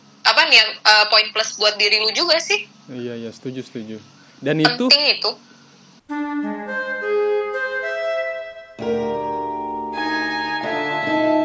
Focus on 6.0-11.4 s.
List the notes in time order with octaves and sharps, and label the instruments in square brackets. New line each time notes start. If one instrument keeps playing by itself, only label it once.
[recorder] D4
G#3
C5
G#4
C5
E5
[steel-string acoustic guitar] D2 G4 A#4
[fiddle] D#4 G#5
[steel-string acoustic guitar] D3 F4 [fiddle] E5 A5
[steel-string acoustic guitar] D#4 E4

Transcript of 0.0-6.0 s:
apa nih eh, poin plus buat diri lu juga sih. Iya iya setuju setuju. Dan itu penting itu.